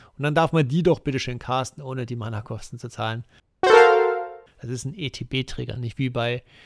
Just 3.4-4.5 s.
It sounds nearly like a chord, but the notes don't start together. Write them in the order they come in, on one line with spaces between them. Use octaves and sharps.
F#4 C5 A4 A#4 F5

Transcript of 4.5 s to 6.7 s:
Das ist ein ETB-Trigger, nicht wie bei